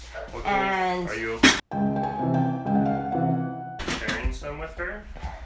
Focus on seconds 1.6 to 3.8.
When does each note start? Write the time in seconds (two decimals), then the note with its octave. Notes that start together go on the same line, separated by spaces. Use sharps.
1.71 C#2 G5
1.96 G5
2.03 G#5
2.19 C3 E3
2.34 G5
2.65 C#2 G5
2.75 F#5
2.86 F5
2.95 F#5
3.12 C3 E3 F#5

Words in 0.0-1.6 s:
What can we- And- are you